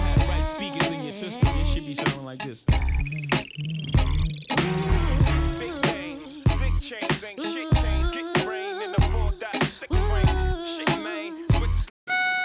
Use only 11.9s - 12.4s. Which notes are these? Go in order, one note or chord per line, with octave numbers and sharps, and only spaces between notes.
F#5